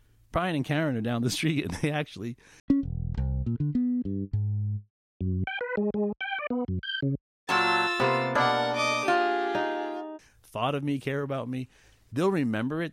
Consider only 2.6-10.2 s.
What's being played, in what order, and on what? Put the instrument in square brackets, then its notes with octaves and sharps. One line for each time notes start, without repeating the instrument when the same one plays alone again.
[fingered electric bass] C#4
E1
C2
A#2
D3
B3
G2
G#2
[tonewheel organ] F#2
G5
B4
G#3
G#3
G5
D5
B3
F#2
G6
C#3
[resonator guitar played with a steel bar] A#2 F#3 A5 [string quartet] F4 E6 A6
[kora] C3 A#3 [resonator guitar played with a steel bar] B3 C5
[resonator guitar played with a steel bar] B2 [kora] D4 D5 [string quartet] A#4 F#5
[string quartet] D#5 D6 D#6
[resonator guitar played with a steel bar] F4 [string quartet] G4 G#4
[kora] D#4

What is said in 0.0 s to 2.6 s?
Brian and Karen are down the street and they actually